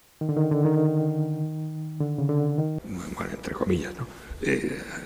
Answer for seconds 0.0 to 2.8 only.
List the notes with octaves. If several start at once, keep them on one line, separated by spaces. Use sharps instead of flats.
D#3
D3
D#3
D3
D#3
D3
C#3
D3
D#3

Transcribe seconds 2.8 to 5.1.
entre comillas, eh,